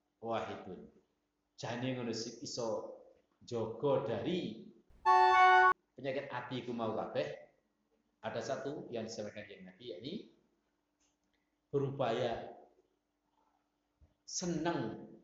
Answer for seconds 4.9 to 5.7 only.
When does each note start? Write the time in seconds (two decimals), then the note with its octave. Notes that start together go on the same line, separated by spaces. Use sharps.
5.06 F#4 A5
5.33 F#4 F#5